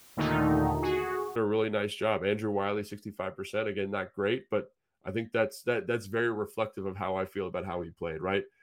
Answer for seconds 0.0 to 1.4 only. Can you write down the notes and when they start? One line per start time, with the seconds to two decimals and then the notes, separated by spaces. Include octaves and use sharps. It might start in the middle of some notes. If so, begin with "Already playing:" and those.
0.17 D#2 A#2 D3 D#3 A3 D#4
0.82 F#4 G#4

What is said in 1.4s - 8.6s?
a really nice job. Andrew Wylie, 65%. Again, not great, but I think that's that that's very reflective of how I feel about how he played, right?